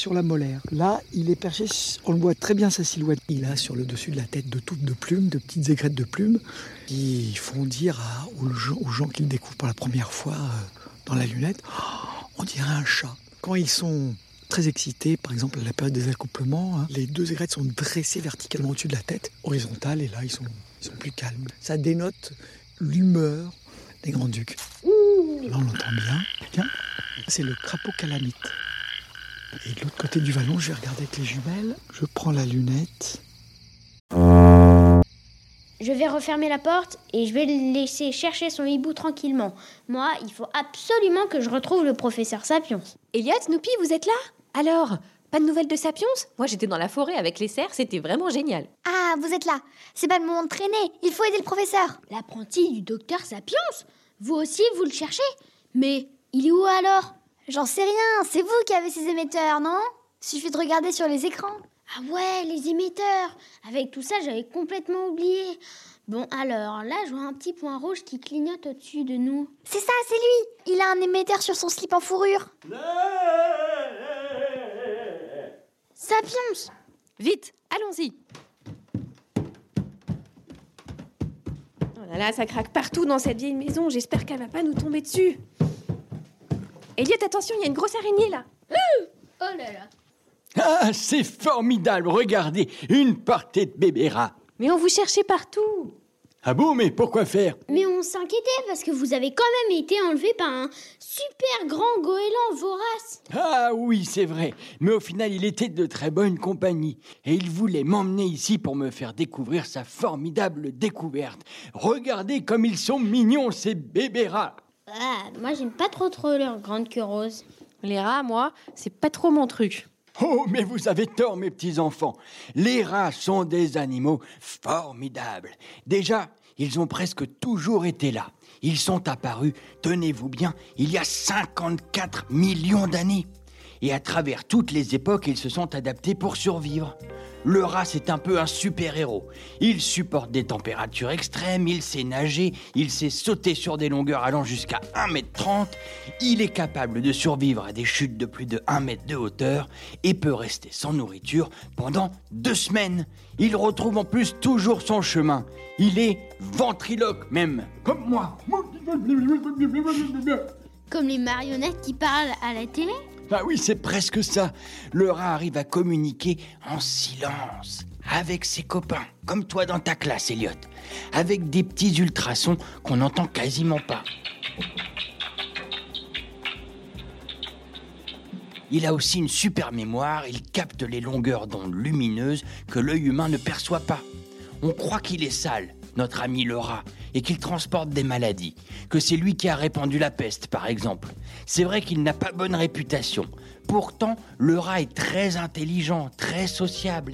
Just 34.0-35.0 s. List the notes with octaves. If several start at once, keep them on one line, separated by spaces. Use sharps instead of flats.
F2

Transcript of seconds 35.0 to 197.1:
Je vais refermer la porte et je vais le laisser chercher son hibou tranquillement. Moi, il faut absolument que je retrouve le professeur Sapiens. Elliot, Snoopy, vous êtes là? Alors, Pas de nouvelles de Sapiens? Moi j'étais dans la forêt avec les cerfs, c'était vraiment génial. Ah, vous êtes là. C'est pas le moment de traîner. Il faut aider le professeur. L'apprenti du docteur Sapiens? Vous aussi, vous le cherchez? Mais il est où alors? J'en sais rien. C'est vous qui avez ces émetteurs, non? Suffit de regarder sur les écrans. Ah ouais, les émetteurs Avec tout ça, j'avais complètement oublié. Bon, alors, là, je vois un petit point rouge qui clignote au-dessus de nous. C'est ça, c'est lui. Il a un émetteur sur son slip en fourrure. Sapiens Vite, allons-y. Oh là là, ça craque partout dans cette vieille maison. J'espère qu'elle va pas nous tomber dessus. Elliot, attention, il y a une grosse araignée là. Oh là là Ah, c'est formidable, regardez, une portée de bébé rat. Mais on vous cherchait partout. Ah bon, mais pourquoi faire? Mais on s'inquiétait parce que vous avez quand même été enlevé par un super grand goéland vorace. Ah oui, c'est vrai, mais au final, il était de très bonne compagnie, et il voulait m'emmener ici pour me faire découvrir sa formidable découverte. Regardez comme ils sont mignons, ces bébés rats. Ah, moi j'aime pas trop trop leur grande queue rose. Les rats, moi, c'est pas trop mon truc. Oh, mais vous avez tort, mes petits enfants. Les rats sont des animaux formidables. Déjà, ils ont presque toujours été là. Ils sont apparus, tenez-vous bien, il y a 54 millions d'années. Et à travers toutes les époques, ils se sont adaptés pour survivre. Le rat, c'est un peu un super-héros. Il supporte des températures extrêmes, il sait nager, il sait sauter sur des longueurs allant jusqu'à 1m30, il est capable de survivre à des chutes de plus de 1 mètre de hauteur et peut rester sans nourriture pendant deux semaines. Il retrouve en plus toujours son chemin. Il est ventriloque même, comme moi. Comme les marionnettes qui parlent à la télé. Ah oui, c'est presque ça. Le rat arrive à communiquer en silence avec ses copains, comme toi dans ta classe, Elliot, avec des petits ultrasons qu'on n'entend quasiment pas. Il a aussi une super mémoire, il capte les longueurs d'onde lumineuses que l'œil humain ne perçoit pas. On croit qu'il est sale, notre ami le rat, et qu'il transporte des maladies, que c'est lui qui a répandu la peste, par exemple. C'est vrai qu'il n'a pas bonne réputation. Pourtant, le rat est très intelligent, très sociable